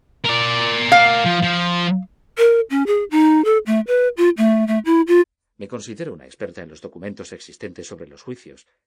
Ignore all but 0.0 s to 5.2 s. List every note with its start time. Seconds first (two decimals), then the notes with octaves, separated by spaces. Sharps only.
0.25 A#4 D5
0.92 F5
1.25 F3
1.43 F3
2.38 A#4
2.70 C#4
2.87 G#4
3.11 D#4
3.45 A4
3.66 A3
3.87 B4
4.17 F4
4.37 A3
4.67 A3
4.85 E4
5.07 F4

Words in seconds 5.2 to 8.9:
Me considero una experta en los documentos existentes sobre los juicios.